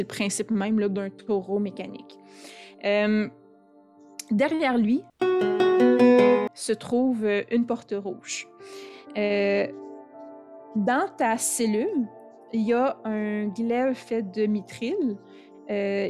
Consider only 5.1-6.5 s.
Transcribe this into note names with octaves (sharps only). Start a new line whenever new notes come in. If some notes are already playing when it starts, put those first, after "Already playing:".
F#4
G#3
F#4
B3
B3
G#3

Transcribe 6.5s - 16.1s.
se trouve une porte rouge. dans ta cellule, il y a un glaive fait de mithril. Euh,